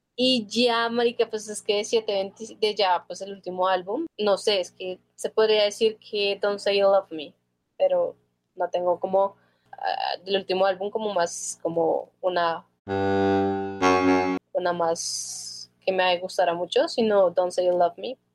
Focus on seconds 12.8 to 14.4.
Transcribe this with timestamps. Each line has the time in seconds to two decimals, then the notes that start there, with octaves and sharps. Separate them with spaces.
12.87 G2
13.81 F#2
14.05 F#2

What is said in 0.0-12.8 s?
Y ya, marica, pues es que 720 de ya, pues el último álbum, no sé, es que se podría decir que Don't Say You Love Me, pero no tengo como ah, del último álbum como más, como una,